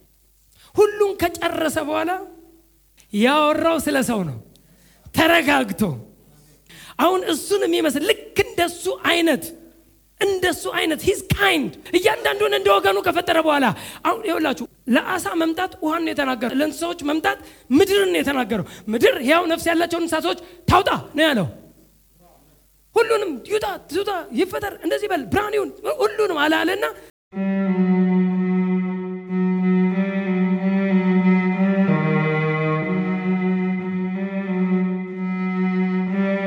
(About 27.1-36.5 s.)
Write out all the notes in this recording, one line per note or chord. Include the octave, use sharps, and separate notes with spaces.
G3
F#3
F#3
F#3
F#3
G3
F#3
G3
F#3
F#3
G3
D#3
F#3
F#3
G3
F#3
F#3
G3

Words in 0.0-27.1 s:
ሁሉን ከጨረሰ በኋላ ያወራው ስለ ሰው ነው። ተረጋግቶ አሁን እሱን የሚመስል ልክ እንደሱ አይነት እንደሱ አይነት his kind እያንዳንዱን እንደ ወገኑ ከፈጠረ በኋላ አሁን ይኸውላችሁ ለአሳ መምጣት ውሃን ነው የተናገረው። ለእንስሳዎች መምጣት ምድርን ነው የተናገረው። ምድር ሕያው ነፍስ ያላቸውን እንስሳቶች ታውጣ ነው ያለው። ሁሉንም ይውጣ፣ ትውጣ፣ ይፈጠር፣ እንደዚህ በል፣ ብርሃን ይሁን፣ ሁሉንም አለ አለና